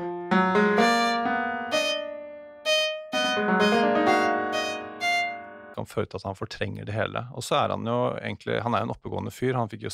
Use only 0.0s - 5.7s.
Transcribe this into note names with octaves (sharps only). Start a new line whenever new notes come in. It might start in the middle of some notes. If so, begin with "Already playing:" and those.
Already playing: F3
F#3
G#3
A#3 D5
B3
D4 D#5
D#5
B3 D#5
B3
G#3
F#3
G#3 D#5
A#3
D4
D#4
F#4 F5
D#5
F5